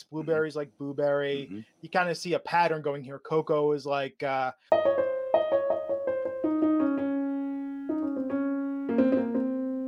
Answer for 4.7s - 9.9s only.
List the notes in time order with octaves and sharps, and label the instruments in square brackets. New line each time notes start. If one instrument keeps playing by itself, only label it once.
[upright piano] D#5
C#5
C5
D#5
C#5
D#5
C#5
C5
C5
D#4
D#4
C#4
C#4
D#4
C#4
C4
C#4
A#3
C4
C4
A#3
C4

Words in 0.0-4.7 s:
Blueberries like Blueberry. Mhm. You kind of see a pattern going here. Cocoa is like uh,